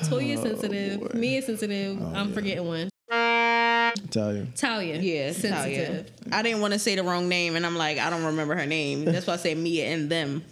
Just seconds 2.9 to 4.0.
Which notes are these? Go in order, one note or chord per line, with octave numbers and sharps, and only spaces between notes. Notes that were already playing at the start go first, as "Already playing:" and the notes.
A#3 A#4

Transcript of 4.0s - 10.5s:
Talia. Talia. yeah, sensitive. sensitive. I didn't want to say the wrong name, and I'm like, I don't remember her name. That's why I say Mia and them.